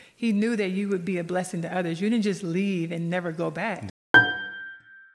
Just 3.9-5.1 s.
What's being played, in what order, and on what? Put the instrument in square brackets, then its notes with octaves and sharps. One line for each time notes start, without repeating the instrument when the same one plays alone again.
[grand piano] G6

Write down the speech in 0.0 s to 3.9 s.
he knew that you would be a blessing to others. You didn't just leave and never go back.